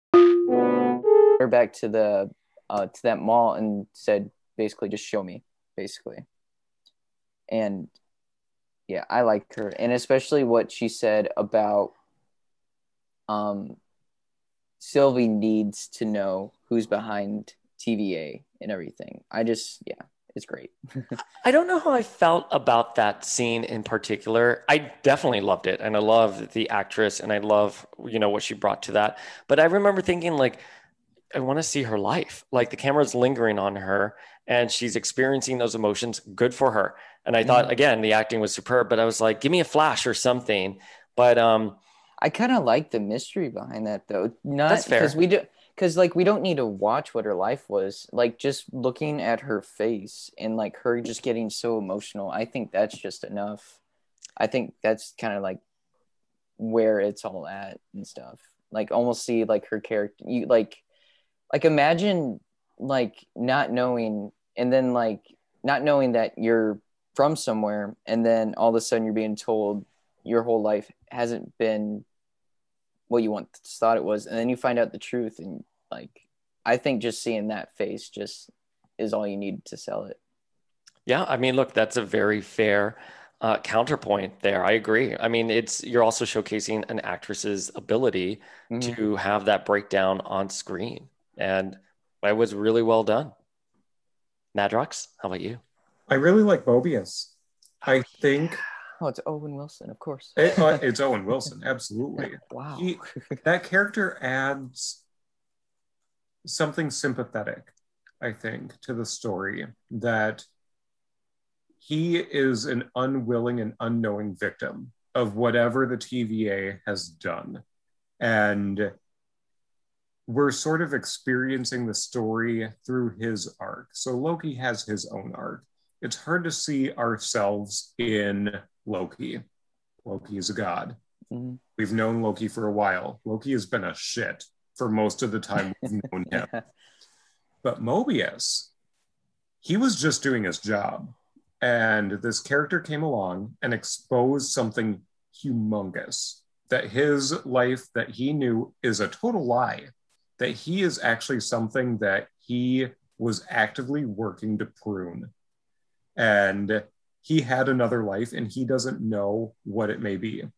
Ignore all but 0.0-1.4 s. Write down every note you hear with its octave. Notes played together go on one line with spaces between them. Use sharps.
F4
D2 B2 B3
G#4 A4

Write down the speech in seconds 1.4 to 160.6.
her back to the uh, to that mall and said basically just show me basically, and yeah, I like her, and especially what she said about um Sylvie needs to know who's behind TVA and everything. I just yeah, it's great. I don't know how I felt about that scene in particular. I definitely loved it, and I love the actress, and I love you know what she brought to that. But I remember thinking like. I want to see her life. Like the camera's lingering on her and she's experiencing those emotions. Good for her. And I mm-hmm. thought again, the acting was superb, but I was like, give me a flash or something. But um I kind of like the mystery behind that though. Not that's fair. because we do because like we don't need to watch what her life was like just looking at her face and like her just getting so emotional i think that's just enough i think that's kind of like where it's all at and stuff like almost see like her character you like like imagine like not knowing and then like not knowing that you're from somewhere and then all of a sudden you're being told your whole life hasn't been what you once thought it was and then you find out the truth and like i think just seeing that face just is all you need to sell it Yeah, I mean, look, that's a very fair uh, counterpoint there. I agree. I mean, it's you're also showcasing an actress's ability Mhm. to have that breakdown on screen, and it was really well done. Madrox, how about you? I really like Mobius. I think Oh, it's Owen Wilson, of course. it, uh, it's Owen Wilson, absolutely. wow. He, that character adds something sympathetic, I think, to the story that he is an unwilling and unknowing victim of whatever the TVA has done. And we're sort of experiencing the story through his arc. So Loki has his own arc. It's hard to see ourselves in Loki. Loki is a god. Mhm. We've known Loki for a while. Loki has been a shit for most of the time we've known him. But Mobius, he was just doing his job. And this character came along and exposed something humongous that his life that he knew is a total lie, that he is actually something that he was actively working to prune. And he had another life and he doesn't know what it may be.